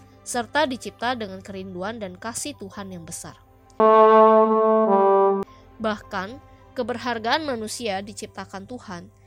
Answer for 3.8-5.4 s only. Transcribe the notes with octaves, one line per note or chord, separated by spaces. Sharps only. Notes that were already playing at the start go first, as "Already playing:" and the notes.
Already playing: A3
A3
G3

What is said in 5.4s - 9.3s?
Bahkan, keberhargaan manusia diciptakan Tuhan